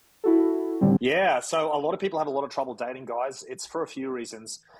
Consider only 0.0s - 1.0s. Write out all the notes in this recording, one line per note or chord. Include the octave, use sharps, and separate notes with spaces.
E4 F#4 A4
A2 D3 D#3 G3 C4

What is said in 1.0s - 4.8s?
Yeah, so a lot of people have a lot of trouble dating, guys. It's for a few reasons.